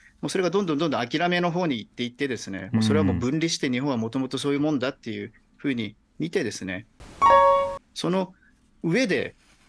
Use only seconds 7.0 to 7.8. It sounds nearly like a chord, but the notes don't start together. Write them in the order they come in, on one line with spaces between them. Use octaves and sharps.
C#6 A#5 C#5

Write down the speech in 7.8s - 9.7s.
その上で